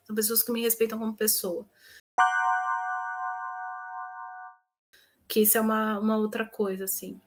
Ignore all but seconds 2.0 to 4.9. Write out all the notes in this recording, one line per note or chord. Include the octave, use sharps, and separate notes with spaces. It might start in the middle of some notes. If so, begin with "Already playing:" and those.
F#5 A#5 C6 D6 F#6 G6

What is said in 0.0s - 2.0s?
São pessoas que me respeitam como pessoa.